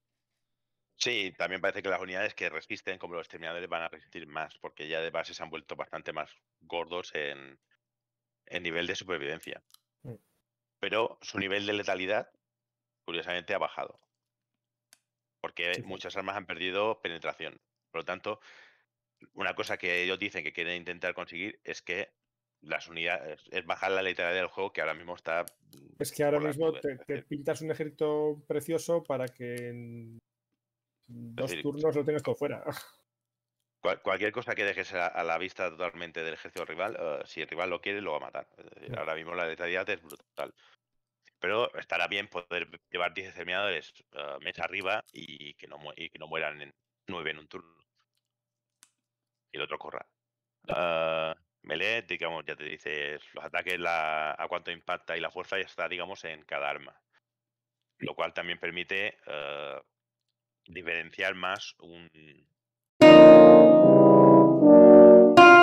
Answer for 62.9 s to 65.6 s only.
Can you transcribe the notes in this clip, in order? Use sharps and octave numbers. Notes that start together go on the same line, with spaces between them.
D3 F3 A#3 C#4 D#4 F4
C#3 E3 G3 C4 E4
F#3 A#3 D4 F#4
F4